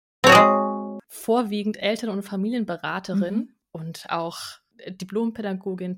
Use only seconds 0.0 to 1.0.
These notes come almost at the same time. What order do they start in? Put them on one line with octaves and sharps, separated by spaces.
C4 C#5 F#4 G#4 G#3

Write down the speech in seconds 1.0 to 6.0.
vorwiegend Eltern- und Familienberaterin mhm. und auch Diplompädagogin,